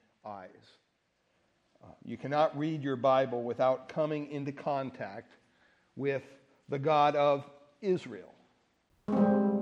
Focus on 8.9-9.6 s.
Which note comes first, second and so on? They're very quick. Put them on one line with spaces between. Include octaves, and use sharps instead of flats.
G#3 C4 G3